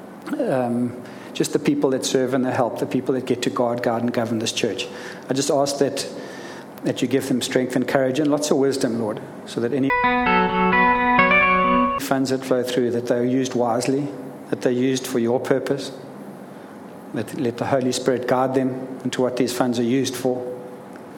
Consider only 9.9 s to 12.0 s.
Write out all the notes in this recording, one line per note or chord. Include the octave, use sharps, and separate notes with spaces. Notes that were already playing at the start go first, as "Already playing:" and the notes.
Already playing: B4
B3
F#3 A4
F#3
B3 B4
B3
F#3 C#5
D5
F#3 C#5
B3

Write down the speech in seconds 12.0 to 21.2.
funds that flow through, that they're used wisely, that they're used for your purpose. Let, let the Holy Spirit guide them into what these funds are used for.